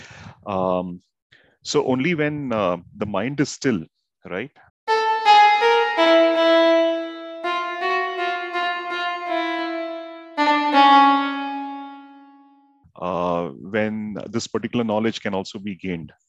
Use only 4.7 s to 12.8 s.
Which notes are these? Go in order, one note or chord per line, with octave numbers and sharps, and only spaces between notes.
A4
G#4
A#4
E4
E4
F4
F#4
F4
F4
F4
E4
D4
C#4